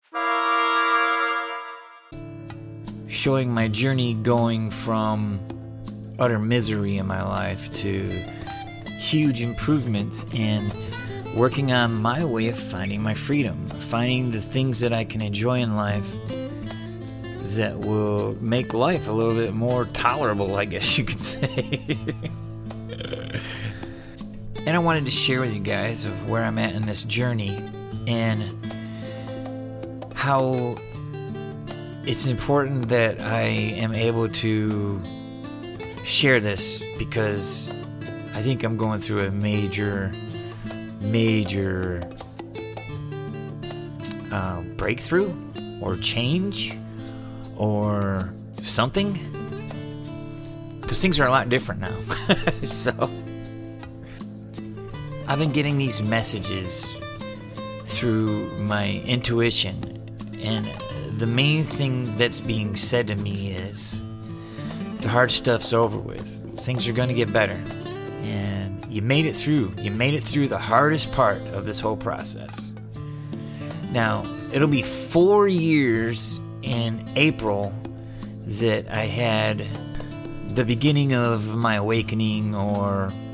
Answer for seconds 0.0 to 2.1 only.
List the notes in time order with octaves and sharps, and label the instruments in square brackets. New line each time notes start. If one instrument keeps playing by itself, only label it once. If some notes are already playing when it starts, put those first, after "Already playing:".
[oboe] E4 [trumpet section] A#4 C#5 F5 [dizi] D6